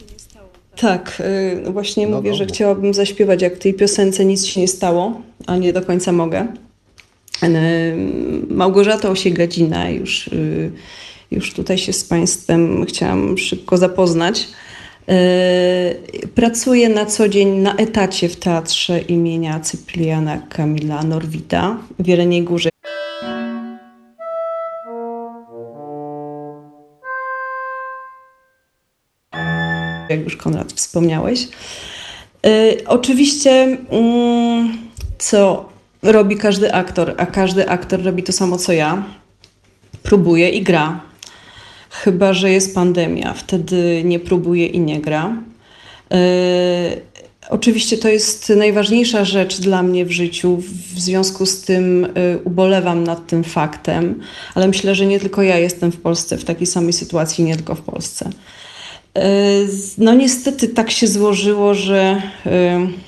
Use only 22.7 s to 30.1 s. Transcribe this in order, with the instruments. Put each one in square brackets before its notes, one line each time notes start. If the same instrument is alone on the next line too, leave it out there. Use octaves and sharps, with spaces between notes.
[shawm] E4 [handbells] D5 G6
[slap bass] A#3 [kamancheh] F#4
[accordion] E5
A#3
A#2
D3
[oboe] C5
[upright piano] E2 [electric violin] A6